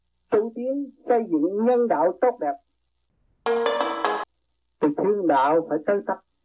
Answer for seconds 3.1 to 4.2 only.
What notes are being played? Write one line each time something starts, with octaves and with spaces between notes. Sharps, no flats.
A#3
D5
E4
G#3